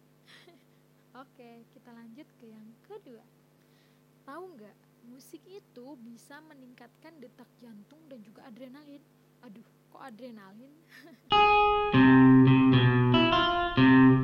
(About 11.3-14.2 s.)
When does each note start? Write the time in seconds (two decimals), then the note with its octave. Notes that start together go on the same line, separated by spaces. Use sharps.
11.32 G#4
11.94 C3
12.47 C3
12.73 B2
13.14 E4
13.32 F4
13.77 C3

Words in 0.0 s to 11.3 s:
Oke kita lanjut ke yang kedua. Tahu nggak musik itu bisa meningkatkan detak jantung dan juga adrenalin. Aduh kok adrenalin?